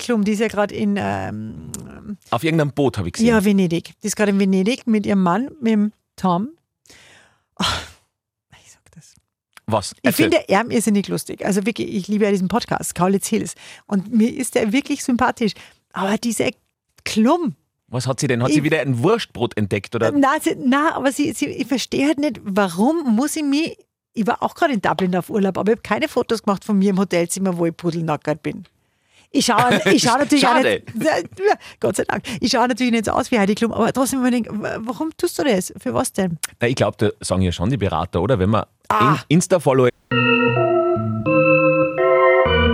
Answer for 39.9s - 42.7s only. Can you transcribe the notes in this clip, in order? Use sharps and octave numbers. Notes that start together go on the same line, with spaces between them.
B2 B3 A#4 A#5 E6 F6
F4 E5
A2
D#3 C5 E6
F#4 C5 E5 A#5 C6
E2 A#3 B4 D6 F#6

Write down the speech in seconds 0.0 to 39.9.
Klum, die ist ja gerade in, ähm, Auf irgendeinem Boot habe ich gesehen. ja, Venedig. Die ist gerade in Venedig mit ihrem Mann, mit dem Tom. Oh, ich sag das. Was? Ich Erzähl. finde er irrsinnig lustig. Also wirklich, ich liebe ja diesen Podcast, Kaulitz Hills. Und mir ist er wirklich sympathisch. Aber diese Klum, Was hat sie denn? Hat Ich- sie wieder ein Wurstbrot entdeckt? Oder? na, sie, na aber sie, sie, ich verstehe halt nicht, warum muss ich mich, ich war auch gerade in Dublin auf Urlaub, aber ich habe keine Fotos gemacht von mir im Hotelzimmer, wo ich pudelnackert bin. Ich schaue ich schau natürlich auch nicht, Gott sei Dank, ich schaue natürlich nicht so aus wie Heidi Klum, aber trotzdem immer denke, warum tust du das? Für was denn? Na, ich glaube, da sagen ja schon die Berater, oder? Wenn man Ah. In- Insta-Follower